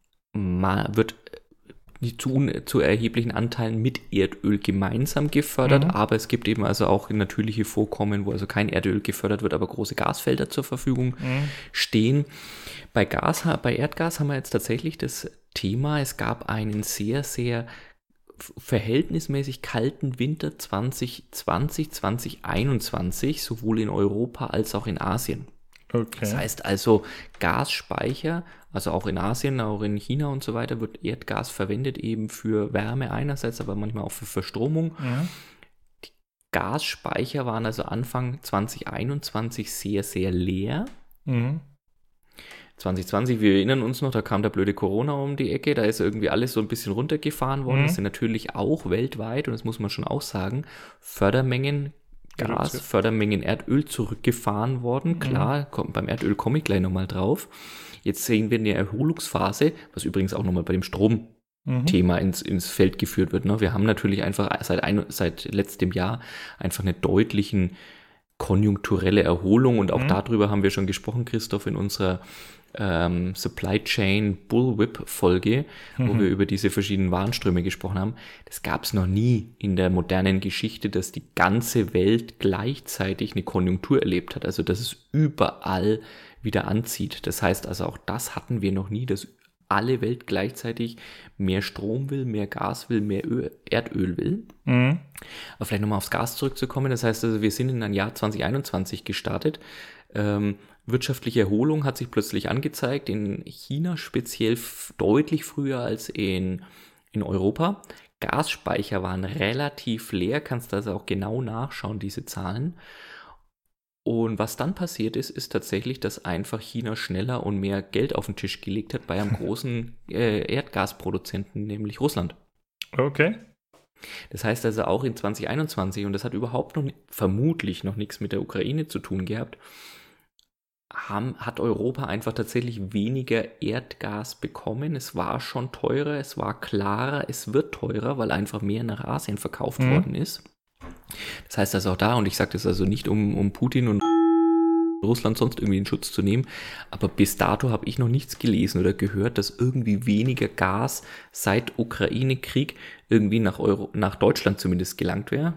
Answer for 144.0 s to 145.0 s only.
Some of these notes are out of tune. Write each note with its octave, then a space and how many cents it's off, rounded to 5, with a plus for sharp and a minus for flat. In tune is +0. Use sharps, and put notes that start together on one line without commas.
E4 +0 G#5 -5